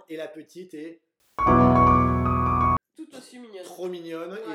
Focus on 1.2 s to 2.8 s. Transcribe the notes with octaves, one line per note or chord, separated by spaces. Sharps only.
C#6
E2 B2 F#3 B3 E4 D6
C#6
D6
D#6
D6
C#6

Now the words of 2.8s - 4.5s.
Tout aussi mignonne. trop mignonne. Ouais.